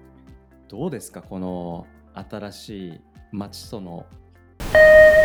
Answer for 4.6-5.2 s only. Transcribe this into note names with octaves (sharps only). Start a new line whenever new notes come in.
D#5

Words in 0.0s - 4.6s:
どうですかこの新しい街との、